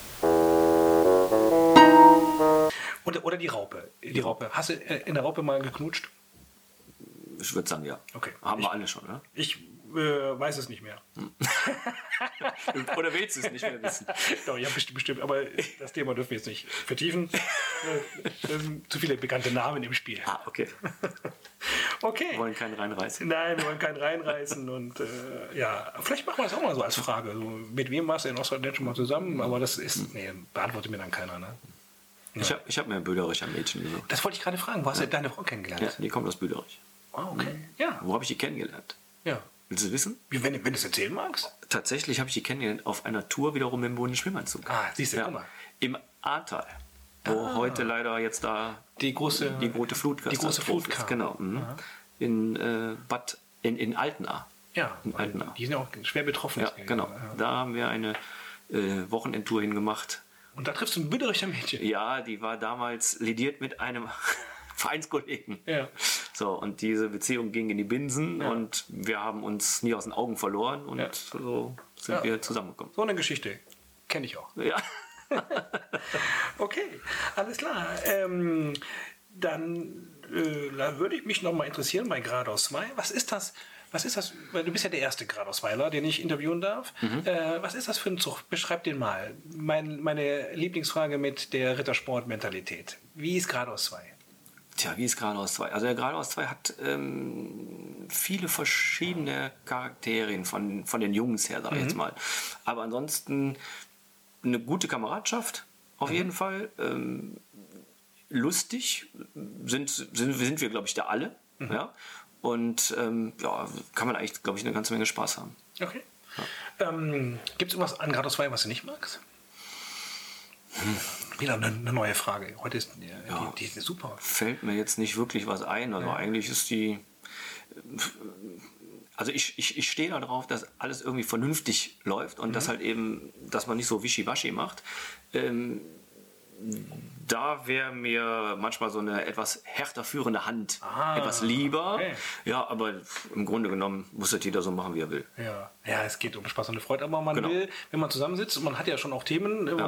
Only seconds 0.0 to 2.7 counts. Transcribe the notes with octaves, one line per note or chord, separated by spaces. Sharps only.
E2
F#2
A2
E3
D#4 A#5
D#3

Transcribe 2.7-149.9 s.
Und, oder die Raupe. Die Raupe. Hast du äh, in der Raupe mal geknutscht? Ich würde sagen, ja. Okay. Haben Ich- wir alle schon, ne? Ich äh, weiß es nicht mehr. Oder willst du es nicht mehr wissen? Doch, ja, bestimmt, bestimmt. Aber das Thema dürfen wir jetzt nicht vertiefen. Äh, sind zu viele bekannte Namen im Spiel. Ah, okay. Okay. Wir wollen keinen reinreißen. Nein, wir wollen keinen reinreißen. Und äh, ja, vielleicht machen wir das auch mal so als Frage. So, mit wem warst du in Ostdeutschland schon mal zusammen? Aber das ist, nee, beantwortet mir dann keiner. Ne? Ich habe ich hab mir ein Böderischer Mädchen gesucht. Das wollte ich gerade fragen. Wo hast du deine Frau kennengelernt? Ja, die kommt aus Böderich. Ah, okay. Ja, Wo habe ich die kennengelernt? ja. Willst du wissen? Wie, Wenn, wenn du es erzählen magst. Tatsächlich habe ich die kennengelernt auf einer Tour wiederum mit dem Bodenschwimmanzug. Ah, siehst du, guck mal. Im Ahrtal. Wo heute leider jetzt da Die große, die große Flut die große Flut kam. ist. Genau. Mhm. In äh, Bad, in, in Altenahr. Ja, In Altenahr. die sind ja auch schwer betroffen. Ja, genau. Da haben wir eine äh, Wochenendtour hingemacht. Und da triffst du ein büdderischer Mädchen. Ja, die war damals lidiert mit einem Vereinskollegen. Ja. So, und diese Beziehung ging in die Binsen und wir haben uns nie aus den Augen verloren und Ja. so sind Ja. wir zusammengekommen. So eine Geschichte. Kenne ich auch. Ja. Okay, alles klar. Ähm, dann äh, würde ich mich noch mal interessieren bei Geradeaus 2. Was ist das? Was ist das? Weil du bist ja der erste Geradeausweiler, den ich interviewen darf. Äh, was ist das für ein Zug? Beschreib den mal. Mein, meine Lieblingsfrage mit der Rittersport-Mentalität. Wie ist Geradeaus 2? Tja, wie ist Geradeaus 2? Also der Geradeaus 2 hat ähm, viele verschiedene Charakterien von, von den Jungs her, sag ich jetzt mal. Aber ansonsten eine gute Kameradschaft, auf jeden Fall. Ähm, lustig sind, sind, sind wir, glaube ich, da alle. Ja? Und ähm, ja, kann man eigentlich, glaube ich, eine ganze Menge Spaß haben. Okay. Ähm, Gibt es irgendwas an Gradus 2, was du nicht magst? Wieder eine, eine neue Frage. Heute ist Ja. die, die ist super. Fällt mir jetzt nicht wirklich was ein. Also eigentlich ist die. Also ich, ich, ich stehe darauf, dass alles irgendwie vernünftig läuft und dass halt eben, dass man nicht so wischiwaschi macht. Ähm, da wäre mir manchmal so eine etwas härter führende Hand Ah, etwas lieber. okay. Ja, aber im Grunde genommen muss das jeder so machen, wie er will. Ja. ja, es geht um Spaß und Freude, aber man Genau. will, wenn man zusammensitzt, und man hat ja schon auch Themen, wo Ja.